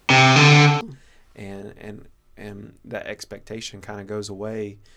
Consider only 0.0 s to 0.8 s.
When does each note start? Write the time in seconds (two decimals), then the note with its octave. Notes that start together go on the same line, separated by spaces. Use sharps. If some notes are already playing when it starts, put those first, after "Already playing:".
0.10 C3
0.36 D3